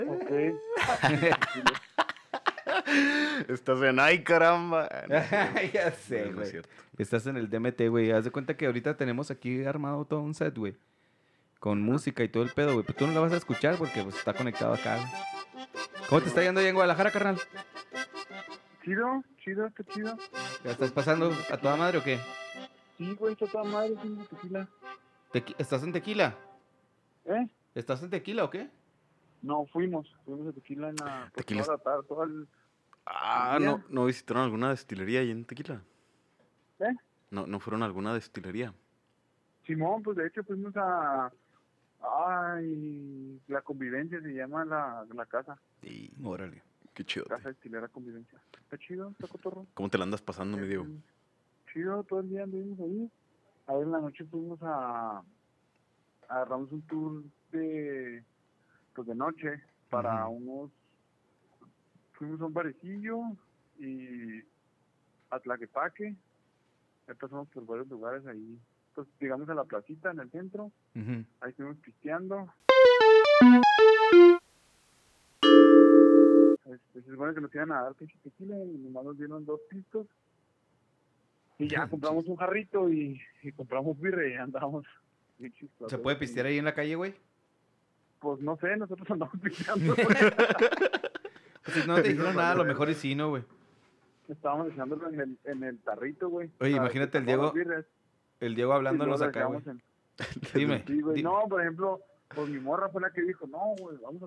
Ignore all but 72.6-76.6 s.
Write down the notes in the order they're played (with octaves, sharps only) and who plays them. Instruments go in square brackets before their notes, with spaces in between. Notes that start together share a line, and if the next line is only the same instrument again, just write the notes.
[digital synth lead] C5
B4
A4
D5
B3
G#5
A4
F4
[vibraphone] D4 E4 G#4 A4 C5